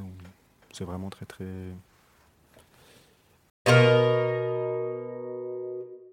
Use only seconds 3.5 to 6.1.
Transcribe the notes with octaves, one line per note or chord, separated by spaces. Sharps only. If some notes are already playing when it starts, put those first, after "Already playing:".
B2 D#4 F4 A#4